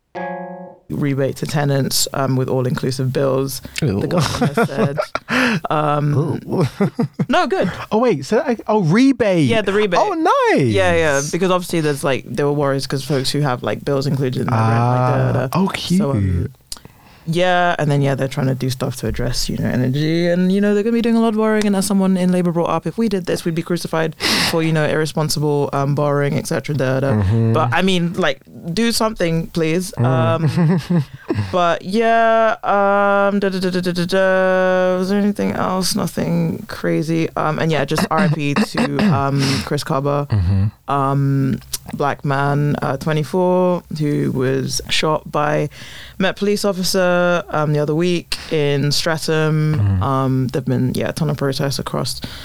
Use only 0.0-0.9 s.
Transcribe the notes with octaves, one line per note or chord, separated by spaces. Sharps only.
F3 F#3 G#5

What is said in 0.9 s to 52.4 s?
rebate to tenants um, with all inclusive bills, Ew. the government has said. Um, no, good. oh wait, so I, oh rebate. Yeah, the rebate. Oh nice. Yeah, yeah, because obviously there's like there were worries because folks who have like bills included in their rent, like, da, da, Ah, da. oh cute. So, um, yeah, and then yeah, they're trying to do stuff to address you know energy, and you know they're gonna be doing a lot of borrowing. And as someone in Labour brought up, if we did this, we'd be crucified for you know irresponsible um, borrowing, etc. Mhm. But I mean, like, do something, please. Mm. Um, but yeah, um, da, da, da, da, da, da, da. was there anything else? Nothing crazy. Um, and yeah, just RIP to um, Chris Kaba, Mhm. um, black man, uh, 24, who was shot by Met police officer um, the other week in Streatham. Mhm. Um, there've been yeah a ton of protests across